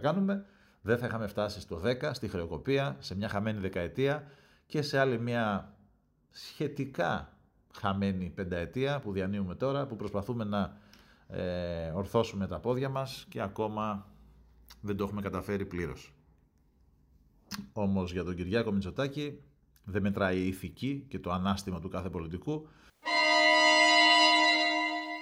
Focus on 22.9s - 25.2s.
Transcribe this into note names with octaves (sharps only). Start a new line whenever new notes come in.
D#4 F5 B5